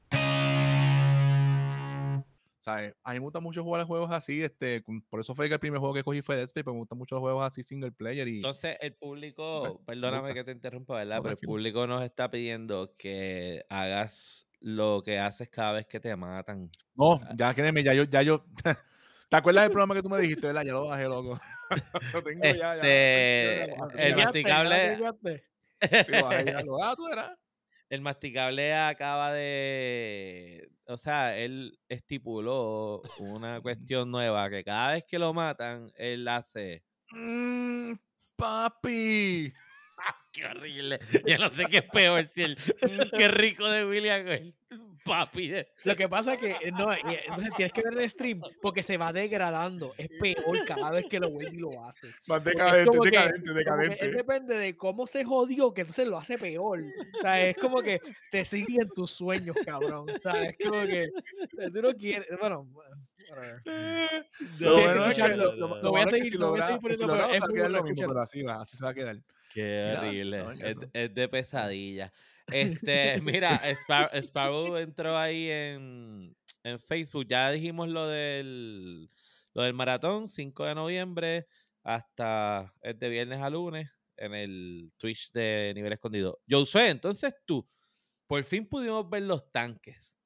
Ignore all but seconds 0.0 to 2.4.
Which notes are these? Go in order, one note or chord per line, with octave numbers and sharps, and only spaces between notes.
C#3 D#5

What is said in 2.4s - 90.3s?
¿sabes? A mí me gusta mucho jugar a juegos así. Este, por eso fue que el primer juego que cogí fue Dead Space, pero me gustan mucho los juegos así single player. Y Entonces, el público, me perdóname que te interrumpa, ¿verdad? Pero el público nos está pidiendo que hagas lo que haces cada vez que te matan. no, ya créeme, ya yo, ya yo. ¿Te acuerdas del programa que tú me dijiste, verdad? Ya lo bajé, loco. lo tengo ya, ya. Ya, el masticable, sí, lo bajé ya, lo- ah, tú eras. el masticable acaba de, o sea, él estipuló una cuestión nueva que cada vez que lo matan, él hace, Mm, papi. Qué horrible. Yo no sé qué es peor si el, "Mm, qué rico de William, el papi. de- Lo que pasa es que eh, no, y, entonces tienes que ver el stream porque se va degradando. Es peor cada vez que lo ve y lo hace. Más Porque es decadente, que- decadente, decadente. depende de cómo se jodió que entonces lo hace peor. O sea, es como que te sigue en tus sueños, cabrón. O sea, es como que tú no quieres. Bueno, whatever. Lo voy a seguir, poniendo, si logra pero es va a muy quedar bueno lo mismo, escucharlo. pero así va, así se va a quedar. Qué horrible. no, es, de pesadilla. Este, mira, Spar- Sparrow entró ahí en, en Facebook. Ya dijimos lo del, lo del maratón, 5 de noviembre. hasta es de viernes a lunes en el Twitch de Nivel Escondido. Josué, entonces tú, por fin pudimos ver los tanques.